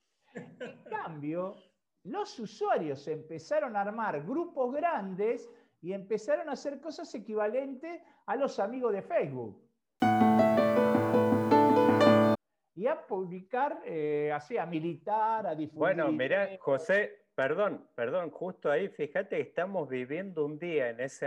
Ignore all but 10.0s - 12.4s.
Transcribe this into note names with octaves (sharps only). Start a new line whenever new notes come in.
A2 F#5
A3 F#5
A3 E5
A3 D5
A3 B4
A2
A2 B4
A2
D4 A4
D4
B4
A2
D5
A2